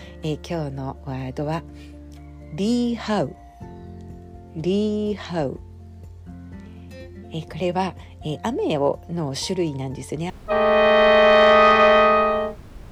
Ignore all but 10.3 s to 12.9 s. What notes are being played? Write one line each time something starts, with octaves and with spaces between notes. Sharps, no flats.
G#3 A3 G4 D#5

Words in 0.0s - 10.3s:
えー、今日のワードはリーハウ。リーハウ。えこれは、えー、雨をの種類なんですよね。